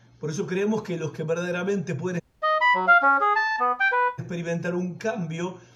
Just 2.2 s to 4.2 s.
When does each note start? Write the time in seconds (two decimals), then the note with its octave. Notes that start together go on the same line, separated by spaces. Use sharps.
2.43 D#5
2.61 B5
2.74 F#3
2.87 F5
3.02 C#4
3.21 G#4
3.36 A5
3.59 B3
3.80 G5
3.92 B4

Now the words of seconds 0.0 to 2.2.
Por eso creemos que los que verdaderamente pueden